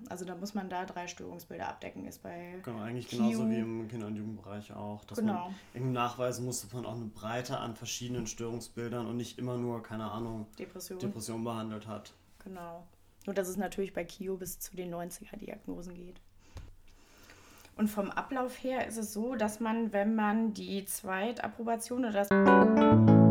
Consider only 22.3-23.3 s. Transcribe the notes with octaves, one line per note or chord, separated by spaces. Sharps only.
G3
C#4 F#4 B4
A3
D4 A4
A2
E3 A3 C#4